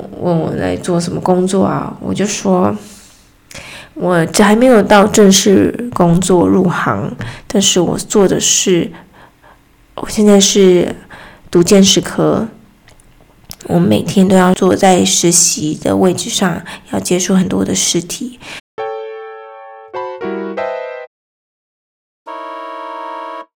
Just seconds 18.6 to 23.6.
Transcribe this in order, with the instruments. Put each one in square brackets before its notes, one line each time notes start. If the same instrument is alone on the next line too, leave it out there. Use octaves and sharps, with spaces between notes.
[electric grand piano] A4 C#5 G5
F#4 C5 A5 B5
G3 E4 F#4 A#4
B4 C5 D#5 E5 G5 A5
[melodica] D#4 E4 A#4 C#5